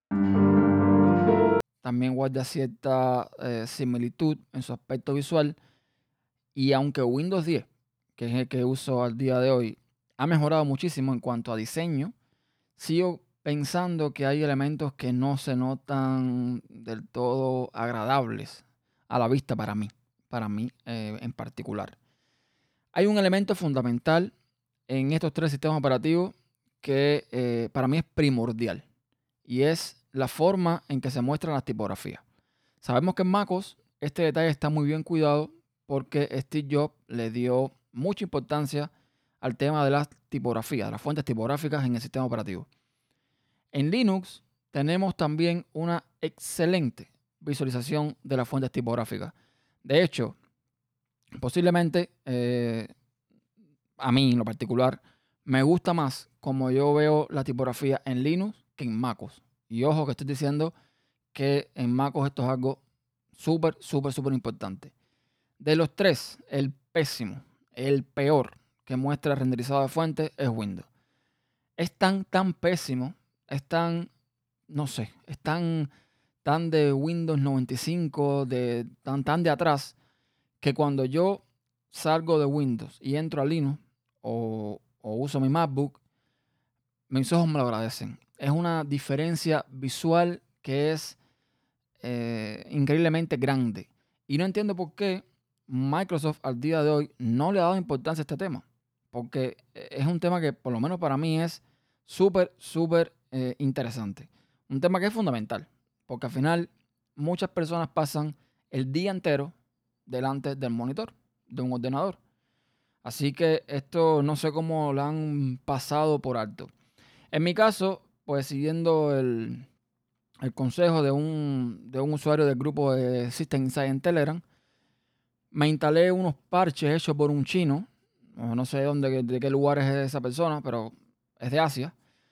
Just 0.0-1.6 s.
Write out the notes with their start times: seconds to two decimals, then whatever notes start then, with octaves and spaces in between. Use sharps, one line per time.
0.11 G2
0.34 D3 G3 A#3
0.57 G2
0.80 D3 G3 A#3
1.03 F3
1.26 A3 E4 A#4